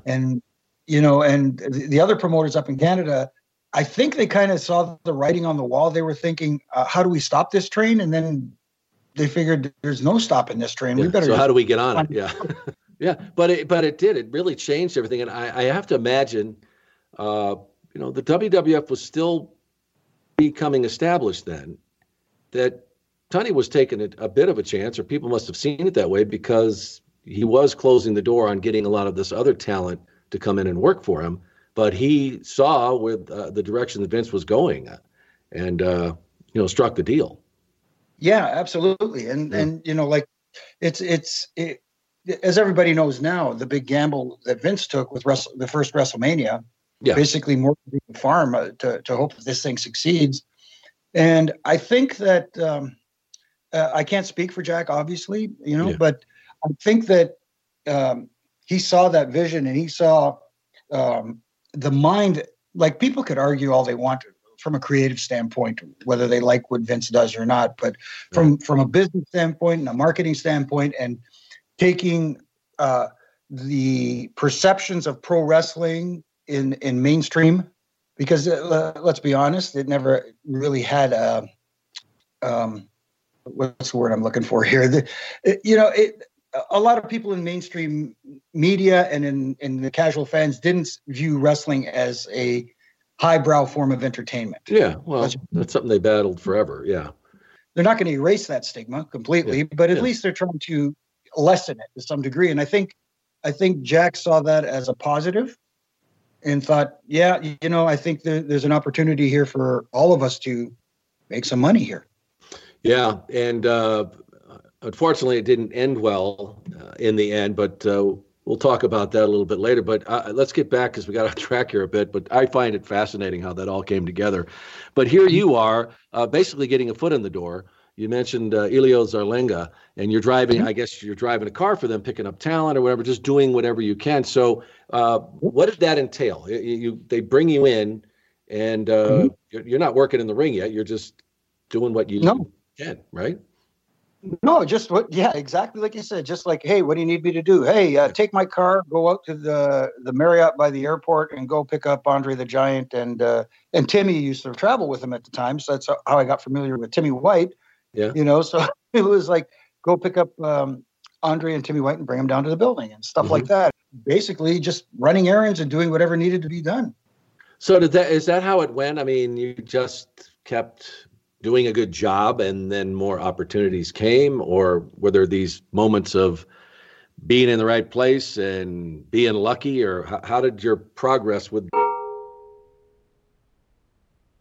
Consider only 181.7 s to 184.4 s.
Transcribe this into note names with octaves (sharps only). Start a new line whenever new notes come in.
G#4 B4 G5 A#5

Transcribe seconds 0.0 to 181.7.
and you know, and the other promoters up in Canada, I think they kind of saw the writing on the wall. They were thinking, uh, how do we stop this train? And then they figured there's no stopping this train. Yeah. We better. So how do we get on it? Yeah, yeah. But it, but it did. It really changed everything. And I, I have to imagine, uh, you know, the WWF was still becoming established then. That Tunney was taking a, a bit of a chance, or people must have seen it that way because he was closing the door on getting a lot of this other talent to come in and work for him. But he saw with uh, the direction that Vince was going, and uh, you know struck the deal. Yeah, absolutely, and yeah. and you know like it's it's it, as everybody knows now, the big gamble that Vince took with Wrestle, the first WrestleMania, yeah. basically more the farm uh, to to hope that this thing succeeds. And I think that um, uh, I can't speak for Jack, obviously, you know, Yeah. but I think that um, he saw that vision and he saw um, the mind. Like people could argue all they want from a creative standpoint, whether they like what Vince does or not, but from from a business standpoint and a marketing standpoint, and taking uh, the perceptions of pro wrestling in in mainstream, because uh, let's be honest, it never really had a um, what's the word I'm looking for here? The, it- you know, it, a lot of people in mainstream media and in, in the casual fans didn't view wrestling as a highbrow form of entertainment. Yeah, well, that's something they battled forever. Yeah. They're not going to erase that stigma completely, but at yeah. least they're trying to lessen it to some degree. And I think, I think Jack saw that as a positive and thought, yeah, you know, I think there, there's an opportunity here for all of us to make some money here. Yeah, and uh, unfortunately, it didn't end well uh, in the end. But uh, we'll talk about that a little bit later. But uh, let's get back because we got off track here a bit. But I find it fascinating how that all came together. But here you are, uh, basically getting a foot in the door. You mentioned uh, Elio Zarlenga, and you're driving. I guess you're driving a car for them, picking up talent or whatever, just doing whatever you can. So, uh, what did that entail? You, you they bring you in, and uh, you're, you're not working in the ring yet. You're just doing what you No. can, right? No, just what? Yeah, exactly like you said. Just like, hey, what do you need me to do? Hey, uh, take my car, go out to the the Marriott by the airport, and go pick up Andre the Giant and uh, and Timmy used to travel with him at the time, so that's how I got familiar with Timmy White. Yeah. You know, so it was like go pick up um, Andre and Timmy White and bring them down to the building and stuff like that. Basically, just running errands and doing whatever needed to be done. So did that? Is that how it went? I mean, you just kept doing a good job, and then more opportunities came, or were there these moments of being in the right place and being lucky, or how, how did your progress with